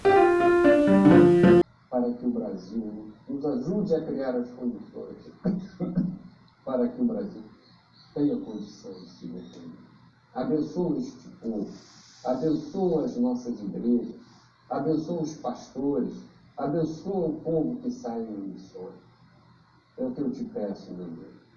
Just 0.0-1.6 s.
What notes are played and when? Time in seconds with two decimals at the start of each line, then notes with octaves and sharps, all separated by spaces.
0.05 G4
0.16 F4
0.40 F4
0.64 D4
0.87 G3
1.05 D3
1.11 F3
1.43 F3